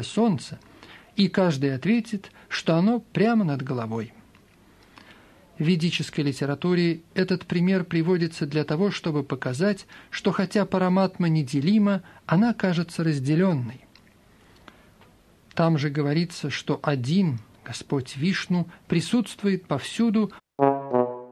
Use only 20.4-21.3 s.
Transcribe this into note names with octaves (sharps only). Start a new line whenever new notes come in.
C#3
B2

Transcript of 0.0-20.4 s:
Солнце, и каждый ответит, что оно прямо над головой. Ведической литературе этот пример приводится для того, чтобы показать, что хотя параматма неделима, она кажется разделенной. Там же говорится, что один, Господь Вишну, присутствует повсюду